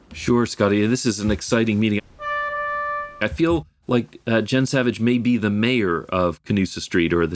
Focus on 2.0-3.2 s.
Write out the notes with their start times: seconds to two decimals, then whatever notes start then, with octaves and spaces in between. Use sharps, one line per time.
2.21 D5
2.50 D5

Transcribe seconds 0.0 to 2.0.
Sure, Scotty. This is an exciting meeting.